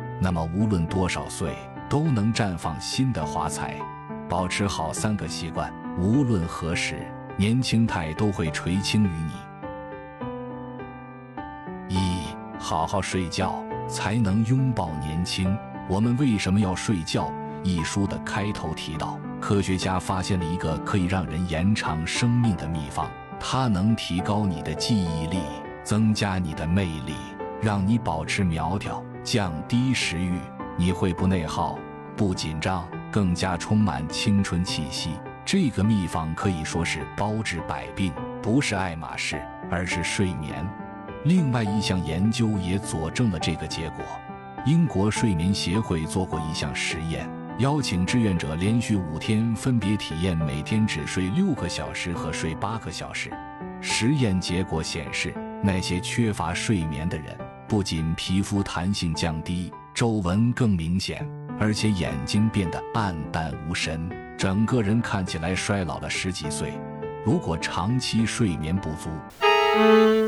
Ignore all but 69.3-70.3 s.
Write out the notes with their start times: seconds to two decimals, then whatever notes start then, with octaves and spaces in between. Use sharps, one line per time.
69.41 G#4 A4 E5 A#5
69.75 A3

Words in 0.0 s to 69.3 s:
那么无论多少岁，都能绽放新的华彩。保持好三个习惯，无论何时，年轻态都会垂青于你。一，好好睡觉。才能拥抱年轻。我们为什么要睡觉？一书的开头提到，科学家发现了一个可以让人延长生命的秘方，它能提高你的记忆力，增加你的魅力，让你保持苗条，降低食欲。你会不内耗，不紧张，更加充满青春气息。这个秘方可以说是包治百病，不是爱马仕，而是睡眠。另外一项研究也佐证了这个结果。英国睡眠协会做过一项实验，邀请志愿者连续五天分别体验每天只睡六个小时和睡八个小时。实验结果显示，那些缺乏睡眠的人，不仅皮肤弹性降低，皱纹更明显，而且眼睛变得暗淡无神，整个人看起来衰老了十几岁。如果长期睡眠不足，